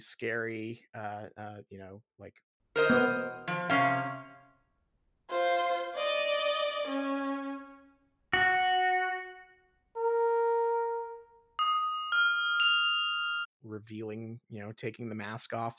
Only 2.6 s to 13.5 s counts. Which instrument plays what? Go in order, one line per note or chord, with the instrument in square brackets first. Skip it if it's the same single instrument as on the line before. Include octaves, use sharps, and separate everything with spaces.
[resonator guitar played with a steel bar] A#4 C5 D#5
[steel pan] B3
[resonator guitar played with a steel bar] F3
[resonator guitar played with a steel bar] C3 C#4 [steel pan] F5
[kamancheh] F4 C5
D5 D#5
C#4
[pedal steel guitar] F#4
[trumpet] A#4
[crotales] D#6
F6
F7